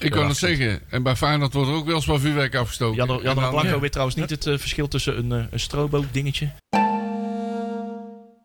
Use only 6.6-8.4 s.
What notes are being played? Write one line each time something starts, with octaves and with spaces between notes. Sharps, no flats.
G#3 A#3 G5 A5